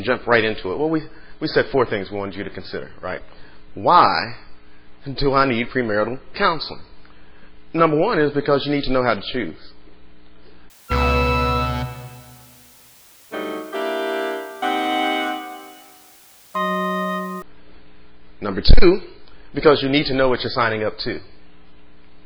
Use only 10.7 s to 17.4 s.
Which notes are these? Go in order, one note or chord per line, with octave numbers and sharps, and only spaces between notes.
C#2 B2 B4 E6
G2 D3 F#3 G3 A3 D#4
A#3 D4 E4 G4
D#2 C4 D#4 G4 F#5
F#3 D#5 C6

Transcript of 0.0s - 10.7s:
jump right into it? Well, we, we said four things we wanted you to consider, right? Why do I need premarital counseling? Number one is because you need to know how to choose.